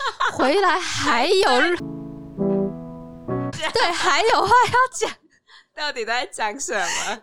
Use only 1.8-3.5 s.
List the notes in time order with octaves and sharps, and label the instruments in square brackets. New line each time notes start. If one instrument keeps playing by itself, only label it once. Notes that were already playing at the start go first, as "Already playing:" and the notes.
Already playing: [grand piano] C#3 E3 A3 E4
[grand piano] E3 B3 E4 [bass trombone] G3
[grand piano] B2 F#3 C#4 F#4